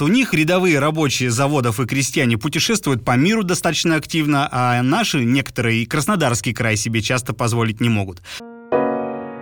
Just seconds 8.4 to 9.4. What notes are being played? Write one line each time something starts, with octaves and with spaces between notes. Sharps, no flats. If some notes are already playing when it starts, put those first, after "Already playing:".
Already playing: A#3
A#3 C#4 F#4 B4 D#5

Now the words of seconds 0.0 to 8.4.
У них рядовые рабочие заводов и крестьяне путешествуют по миру достаточно активно, а наши некоторые и Краснодарский край себе часто позволить не могут.